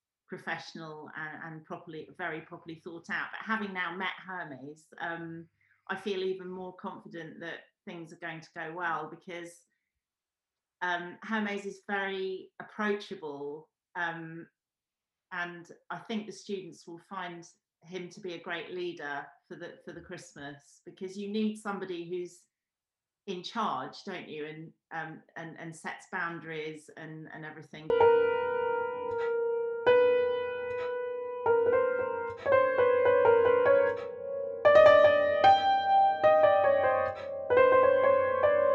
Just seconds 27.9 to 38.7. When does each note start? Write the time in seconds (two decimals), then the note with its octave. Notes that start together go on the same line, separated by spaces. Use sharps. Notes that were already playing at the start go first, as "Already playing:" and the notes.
Already playing: A#4 B4
28.00 A#4
29.87 B4
31.46 A#4
31.66 B4
31.73 C5
31.99 C5
32.46 C#5
32.52 C5
32.78 B4
33.05 B4
33.25 A#4
33.45 B4
33.66 C#5
34.65 D5
34.75 D#5
34.86 D5
35.04 D5
35.44 G5
36.24 D#5
36.43 D5
36.64 C#5
36.83 C5
37.50 B4
37.57 C5
37.72 C5
37.83 C#5
38.04 C#5
38.43 D5